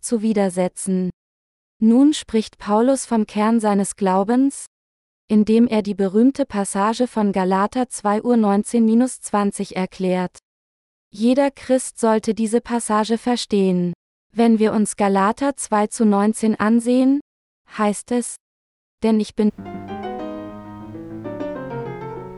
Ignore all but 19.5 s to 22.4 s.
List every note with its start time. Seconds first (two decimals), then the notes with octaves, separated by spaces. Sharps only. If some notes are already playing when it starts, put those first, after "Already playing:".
19.58 G2
19.65 F4 F5
19.74 G2
19.88 G#3 G4 G5
20.03 B3 F#4 F#5
20.19 G#3 D#4 D#5
20.35 G#2
20.49 G#2
20.65 G#2
20.80 A2
20.94 E3
21.10 A2
21.24 F#3 D4 D5
21.40 F#3 D4 D5
21.55 C#3 C4 C5
21.70 C3 A#3 A#4
21.85 F3 G#4
22.01 C3 A4
22.09 A#4
22.16 F#3 A4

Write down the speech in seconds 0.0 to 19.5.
zu widersetzen. Nun spricht Paulus vom Kern seines Glaubens, indem er die berühmte Passage von Galater 2 Uhr 19-20 erklärt. Jeder Christ sollte diese Passage verstehen. Wenn wir uns Galater 2 zu 19 ansehen, heißt es, denn ich bin